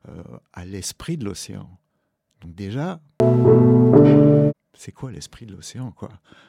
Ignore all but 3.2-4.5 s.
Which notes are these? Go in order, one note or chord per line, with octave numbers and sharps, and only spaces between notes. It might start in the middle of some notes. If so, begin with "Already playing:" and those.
Already playing: B2 A3 E5
B2 A3
D3 A3